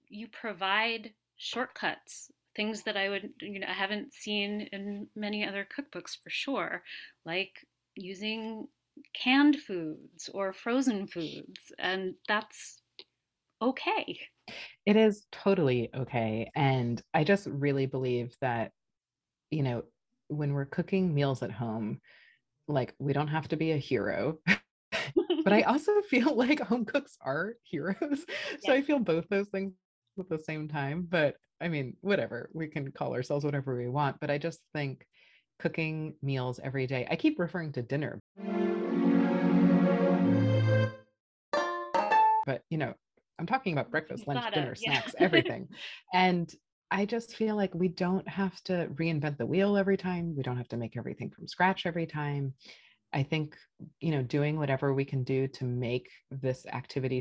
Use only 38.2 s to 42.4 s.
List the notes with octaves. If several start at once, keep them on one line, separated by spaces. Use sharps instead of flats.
G3 A3 F4
F3 F#3 A#3 C#4
A2 C5 G6
F4 D5
F#3 G#3
A4 A5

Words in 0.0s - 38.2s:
you provide shortcuts, things that I would you know I haven't seen in many other cookbooks for sure, like using canned foods or frozen foods and that's okay. It is totally okay and I just really believe that you know when we're cooking meals at home like we don't have to be a hero but i also feel like home cooks are heroes so i feel both those things at the same time but i mean whatever we can call ourselves whatever we want but i just think cooking meals every day i keep referring to dinner